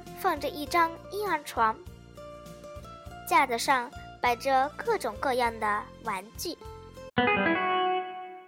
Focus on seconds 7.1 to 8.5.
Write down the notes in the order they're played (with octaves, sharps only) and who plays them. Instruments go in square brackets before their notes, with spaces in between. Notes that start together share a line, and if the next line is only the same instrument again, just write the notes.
[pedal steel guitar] B3
G#4
G3
E4
F#4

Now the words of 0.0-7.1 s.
放着一张婴儿床，架子上摆着各种各样的玩具，